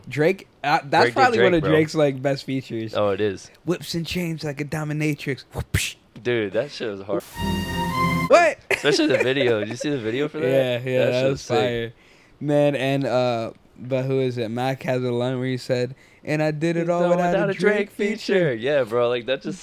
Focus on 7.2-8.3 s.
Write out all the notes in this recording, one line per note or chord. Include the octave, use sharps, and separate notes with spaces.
G1 F2 E3 G3 A#5
E2 C3 F3
E2 C3 F3 C6